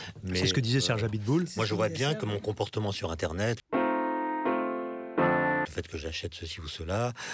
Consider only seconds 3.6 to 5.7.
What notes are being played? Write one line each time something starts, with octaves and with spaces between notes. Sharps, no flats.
A3 C4 D#4 F4
A3 C4 F4
F2 D3 F3 A3 C4 D4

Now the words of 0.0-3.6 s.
C'est ce que disait Serge Abitboul. Moi, je vois bien que mon comportement sur Internet,